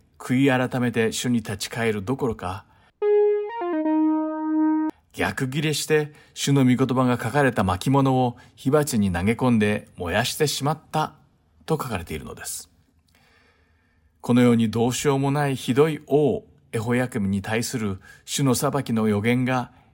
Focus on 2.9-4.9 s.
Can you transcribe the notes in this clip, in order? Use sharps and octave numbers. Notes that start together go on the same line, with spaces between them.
G#4
A#4
F4
D#4
D#4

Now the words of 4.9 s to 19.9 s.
逆ギレして主の御言葉が書かれた巻物を火鉢に投げ込んで燃やしてしまったと書かれているのです。このようにどうしようもないひどい王エホヤキムに対する主の裁きの予言が